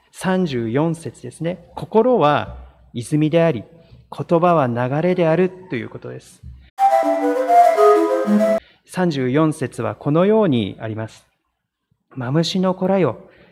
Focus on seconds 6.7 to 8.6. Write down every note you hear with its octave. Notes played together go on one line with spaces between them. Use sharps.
G5
E5
D4
B4
C5
F5
E5
G#4
E4
C5
G#3
E5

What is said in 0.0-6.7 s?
34節ですね。心は泉であり、言葉は流れであるということです。